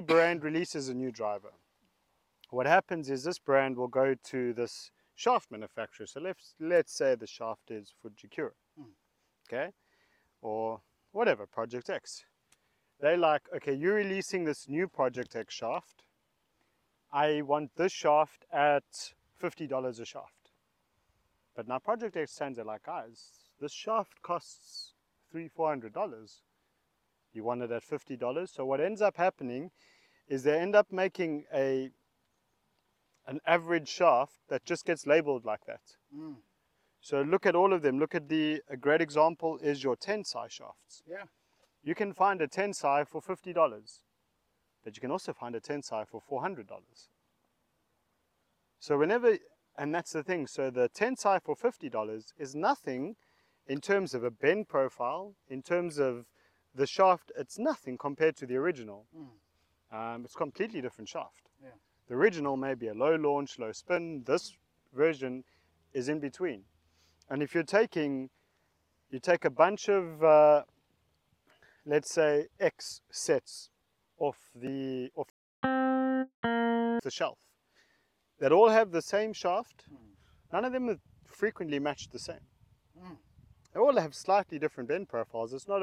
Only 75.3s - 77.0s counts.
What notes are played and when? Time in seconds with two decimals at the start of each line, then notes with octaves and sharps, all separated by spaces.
75.64 C4
76.44 A#3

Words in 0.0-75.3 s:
brand releases a new driver, what happens is this brand will go to this shaft manufacturer. So let's let's say the shaft is Fujikura, hmm. okay, or whatever Project X. They like, okay, you're releasing this new Project X shaft. I want this shaft at fifty dollars a shaft. But now Project X stands there like, guys, this shaft costs three, four hundred dollars. You want it at fifty dollars. So what ends up happening is they end up making a an average shaft that just gets labeled like that. Mm. So look at all of them. Look at the a great example is your ten tensai shafts. Yeah. You can find a ten tensai for fifty dollars, but you can also find a ten tensai for four hundred dollars. So whenever, and that's the thing. So the ten tensai for fifty dollars is nothing in terms of a bend profile, in terms of the shaft. It's nothing compared to the original. Um, it's completely different shaft. Yeah. The original may be a low launch, low spin. This version is in between. And if you're taking, you take a bunch of, uh, let's say, X sets off the off